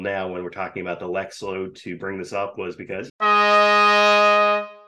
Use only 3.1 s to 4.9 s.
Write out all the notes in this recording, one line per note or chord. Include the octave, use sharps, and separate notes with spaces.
G#3 D#5